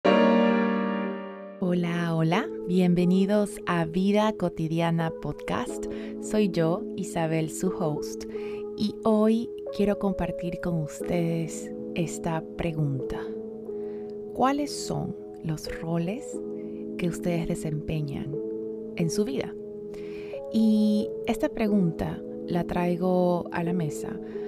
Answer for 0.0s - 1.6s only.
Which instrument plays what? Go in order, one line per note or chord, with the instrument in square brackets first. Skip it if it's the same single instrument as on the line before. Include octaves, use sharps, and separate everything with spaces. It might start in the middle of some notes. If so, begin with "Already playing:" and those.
[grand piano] G3 A#3 D4 D#4 C#5 D5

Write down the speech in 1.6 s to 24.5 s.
Hola, hola, bienvenidos a Vida Cotidiana Podcast. Soy yo, Isabel, su host, y hoy quiero compartir con ustedes esta pregunta. ¿Cuáles son los roles que ustedes desempeñan en su vida? Y esta pregunta la traigo a la mesa